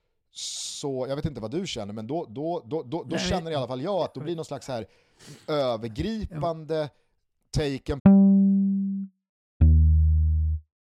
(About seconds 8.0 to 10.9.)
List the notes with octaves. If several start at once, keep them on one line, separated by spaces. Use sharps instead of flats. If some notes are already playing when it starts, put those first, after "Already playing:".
G3
D#2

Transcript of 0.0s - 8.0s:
så jag vet inte vad du känner, men då, då, då, då, då känner i alla fall jag att då blir någon slags här övergripande taken